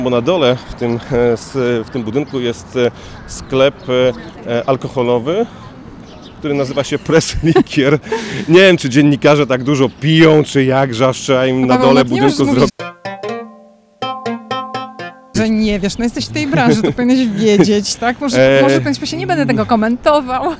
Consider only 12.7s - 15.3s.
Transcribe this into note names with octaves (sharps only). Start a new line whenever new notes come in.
F3
G3
G#3
A#3
C4
A#3
C4
C4
F3